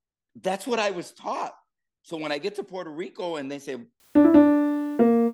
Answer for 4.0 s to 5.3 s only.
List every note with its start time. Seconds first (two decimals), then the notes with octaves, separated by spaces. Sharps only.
4.15 D4
4.24 E4
4.34 D4
4.99 A#3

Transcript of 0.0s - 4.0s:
that's what I was taught. So when I get to Puerto Rico and they say,